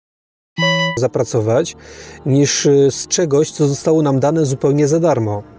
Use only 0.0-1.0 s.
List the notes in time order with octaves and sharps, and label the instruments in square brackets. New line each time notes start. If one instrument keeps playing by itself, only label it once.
[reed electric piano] E3 C#5 [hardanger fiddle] B5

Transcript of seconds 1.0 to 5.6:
zapracować, niż z czegoś, co zostało nam dane zupełnie za darmo.